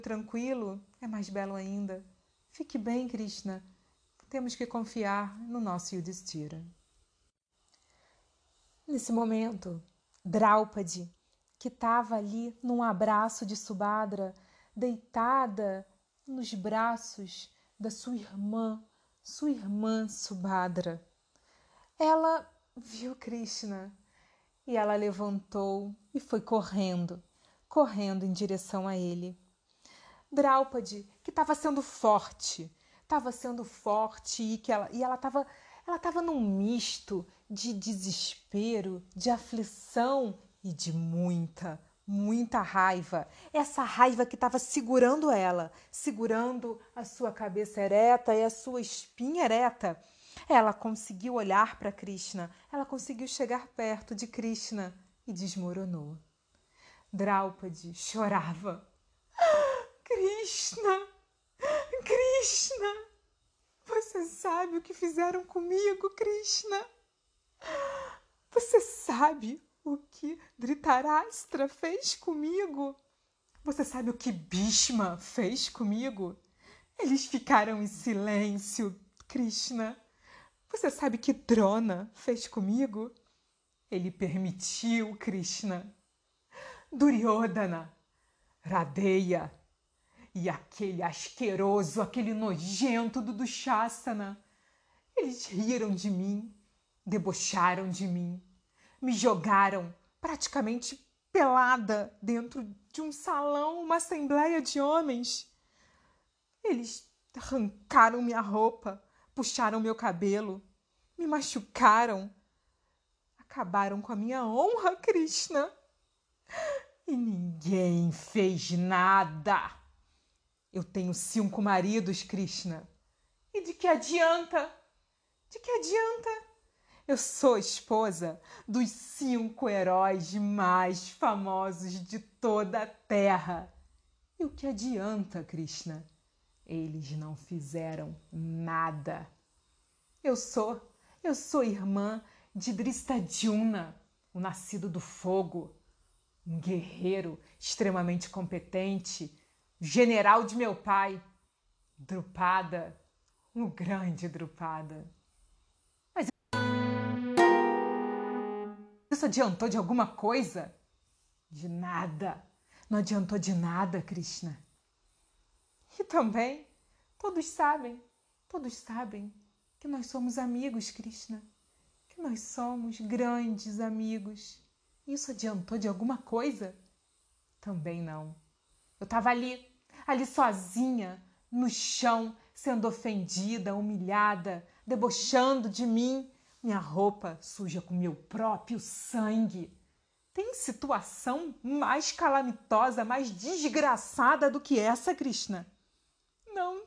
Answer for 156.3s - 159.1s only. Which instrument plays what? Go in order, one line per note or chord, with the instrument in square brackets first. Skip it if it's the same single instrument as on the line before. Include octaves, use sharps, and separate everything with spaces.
[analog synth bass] A2 [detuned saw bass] B3 [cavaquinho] B4
[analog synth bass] G#3 [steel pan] F4 [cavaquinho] G4 A#4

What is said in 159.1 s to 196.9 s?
isso adiantou de alguma coisa? De nada. Não adiantou de nada, Krishna. E também, todos sabem, todos sabem que nós somos amigos, Krishna. Que nós somos grandes amigos. Isso adiantou de alguma coisa? Também não. Eu estava ali, ali sozinha, no chão, sendo ofendida, humilhada, debochando de mim, minha roupa suja com meu próprio sangue. Tem situação mais calamitosa, mais desgraçada do que essa, Krishna? Não